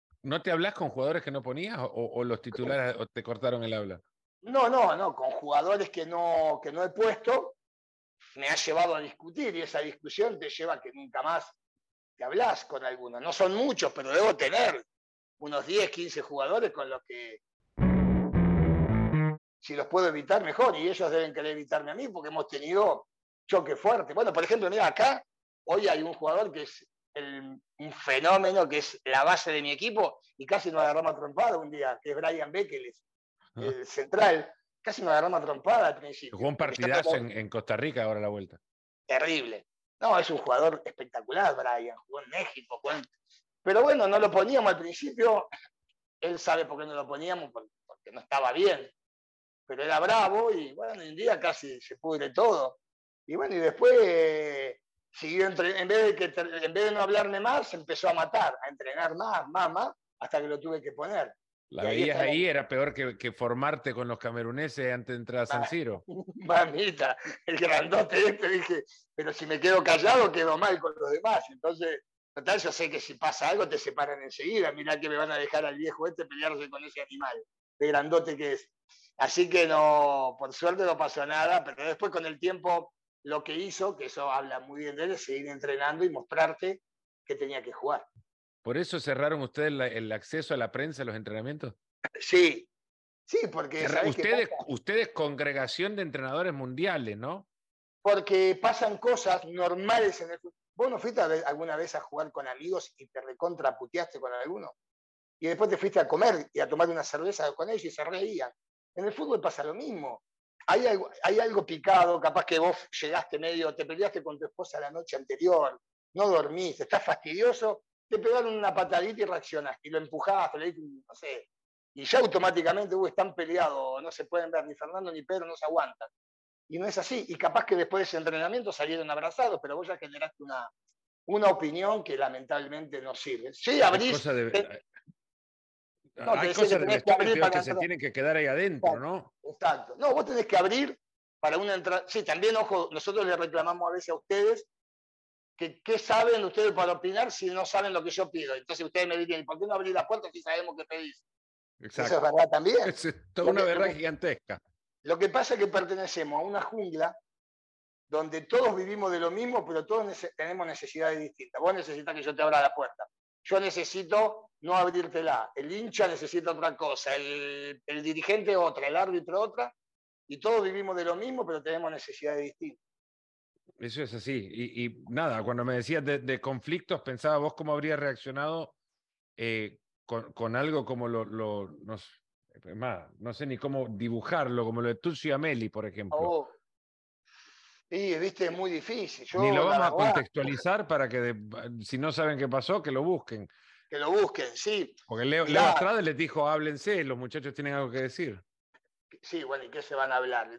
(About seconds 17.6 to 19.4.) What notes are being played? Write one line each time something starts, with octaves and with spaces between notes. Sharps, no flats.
D1 C2 F#3
D#1 G#2 F3
F#1 D#2 C3 E3
A1 A2
D#3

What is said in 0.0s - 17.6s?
¿No te hablas con jugadores que no ponías o, los titulares te cortaron el habla? No, no, no, con jugadores que no, que no he puesto, me ha llevado a discutir y esa discusión te lleva a que nunca más te hablas con alguno. No son muchos, pero debo tener unos 10, 15 jugadores con los que